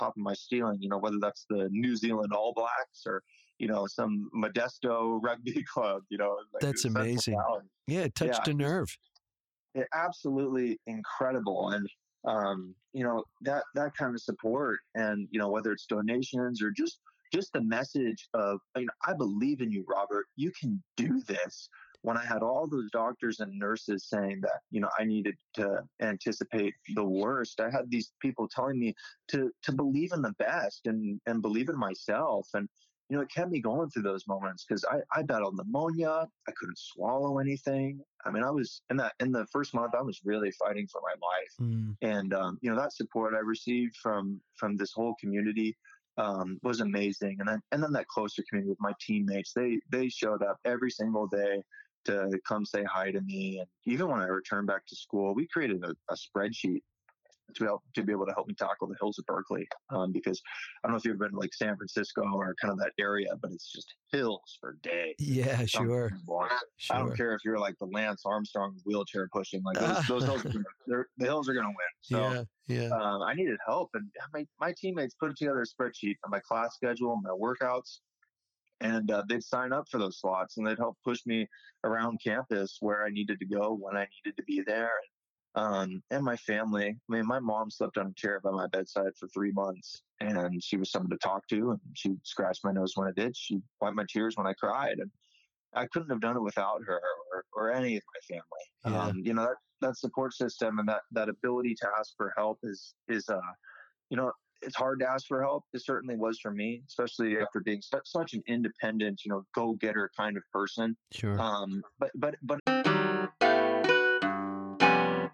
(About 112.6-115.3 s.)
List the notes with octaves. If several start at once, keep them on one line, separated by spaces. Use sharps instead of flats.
C4
D#3 F#3 G3
A2 A3 B3 G4 F5
F#4 B4
G2
F2 C3 G3 B3 C#4 G#5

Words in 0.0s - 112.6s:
top of my ceiling. You know, whether that's the New Zealand All Blacks or you know, some Modesto rugby club, you know. Like That's amazing. Yeah, it touched yeah, a nerve. it absolutely incredible. And um, you know that that kind of support, and you know whether it's donations or just just the message of you know I believe in you, Robert. You can do this. When I had all those doctors and nurses saying that you know I needed to anticipate the worst, I had these people telling me to to believe in the best and and believe in myself and you know, it kept me going through those moments because I, I battled pneumonia. I couldn't swallow anything. I mean, I was in that in the first month, I was really fighting for my life. Mm. And um, you know, that support I received from from this whole community um, was amazing. And then and then that closer community with my teammates, they they showed up every single day to come say hi to me. And even when I returned back to school, we created a, a spreadsheet to be able to be able to help me tackle the hills of Berkeley. Um, because I don't know if you've ever been to like San Francisco or kind of that area, but it's just hills for days. Yeah, sure. sure. I don't care if you're like the Lance Armstrong wheelchair pushing, like those, those hills, are, the hills are going to win. So yeah, yeah. Um, I needed help, and my my teammates put together a spreadsheet on my class schedule, and my workouts. And uh, they'd sign up for those slots and they'd help push me around campus where I needed to go when I needed to be there. And um, and my family. I mean, my mom slept on a chair by my bedside for three months, and she was someone to talk to. And she scratched my nose when I did. She wiped my tears when I cried, and I couldn't have done it without her or, or any of my family. Yeah. Um, you know that that support system and that that ability to ask for help is is uh, you know, it's hard to ask for help. It certainly was for me, especially after being such, such an independent, you know, go getter kind of person. Sure. Um, but but but